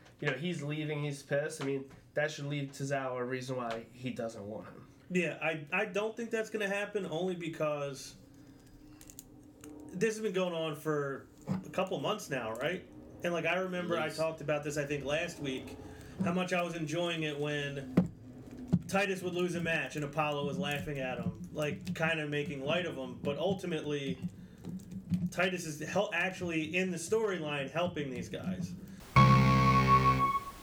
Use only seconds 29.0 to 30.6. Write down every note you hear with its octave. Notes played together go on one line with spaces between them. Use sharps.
C2 C3 E3 G#3 C#6